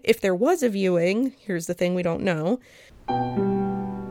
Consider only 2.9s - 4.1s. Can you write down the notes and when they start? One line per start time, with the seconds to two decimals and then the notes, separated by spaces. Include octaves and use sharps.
3.08 B2 G5
3.36 G3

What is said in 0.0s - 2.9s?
If there was a viewing, here's the thing we don't know.